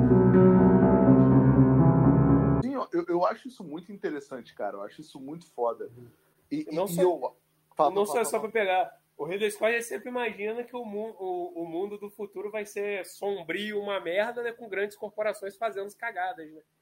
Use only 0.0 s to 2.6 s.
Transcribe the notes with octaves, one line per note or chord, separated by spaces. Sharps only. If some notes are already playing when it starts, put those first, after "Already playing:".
Already playing: C2 B2
F#3
F#3
C2
C2
C3
C#2
C3
E3
C#2
C#2